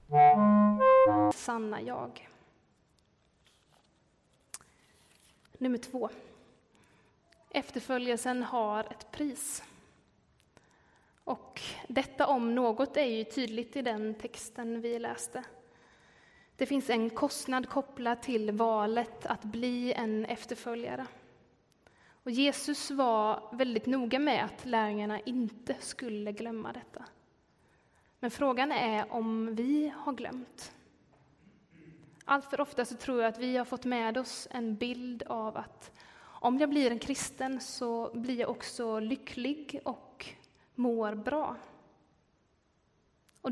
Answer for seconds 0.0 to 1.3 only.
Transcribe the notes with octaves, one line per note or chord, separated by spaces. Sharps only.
D3
G#3
C5
G#2